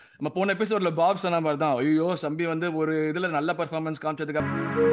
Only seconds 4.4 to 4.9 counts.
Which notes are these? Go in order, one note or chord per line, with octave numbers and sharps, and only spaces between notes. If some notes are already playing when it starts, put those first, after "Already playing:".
Already playing: F#2 C#3 G#3 C#4 E4
A#4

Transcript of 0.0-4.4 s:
நம்ம போன எபிசோட்ல பாப் சொன்ன மாதிரி தான் ஐயோ சம்பி வந்து ஒரு இதுல நல்ல பர்ஃபார்மன்ஸ் காமிச்சதுக்கு